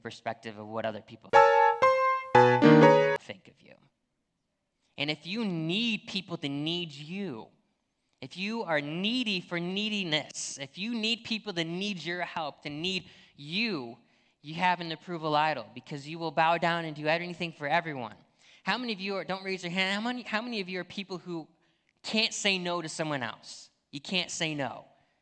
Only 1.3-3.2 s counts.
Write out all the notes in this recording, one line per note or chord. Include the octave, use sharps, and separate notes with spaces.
A#4 C#5 G#5 A5 E6
C5 C6
B2 B4 G#5 A5
D#3 A#3 D4
G#4 B4 C#5 A#5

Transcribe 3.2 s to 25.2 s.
think of you. And if you need people to need you, if you are needy for neediness, if you need people to need your help, to need you, you have an approval idol because you will bow down and do anything for everyone. How many of you are, don't raise your hand, how many, how many of you are people who can't say no to someone else? You can't say no.